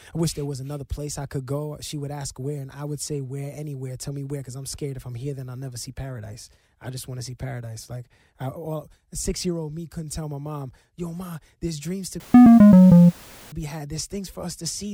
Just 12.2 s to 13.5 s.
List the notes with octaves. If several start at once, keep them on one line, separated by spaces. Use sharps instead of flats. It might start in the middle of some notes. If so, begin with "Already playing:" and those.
B3
A#3
G#3
F#3
F3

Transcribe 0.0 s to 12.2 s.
I wish there was another place I could go. She would ask where, and I would say where, anywhere. Tell me where, because I'm scared if I'm here, then I'll never see paradise. I just want to see paradise. Like I, well, six year old me couldn't tell my mom, "Yo, ma, there's dreams to